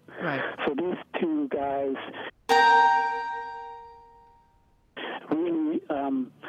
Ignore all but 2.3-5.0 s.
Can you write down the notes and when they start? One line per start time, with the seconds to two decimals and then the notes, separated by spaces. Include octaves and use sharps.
2.49 A#4 G5 A#5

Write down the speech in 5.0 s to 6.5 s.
really um,